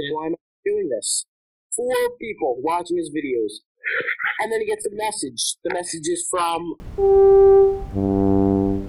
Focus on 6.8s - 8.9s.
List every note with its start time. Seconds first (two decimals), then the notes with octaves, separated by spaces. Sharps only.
6.99 G4
7.95 G2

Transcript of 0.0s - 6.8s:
like. "Why am I doing this?" Four people watching his videos, and then he gets a message. The message is from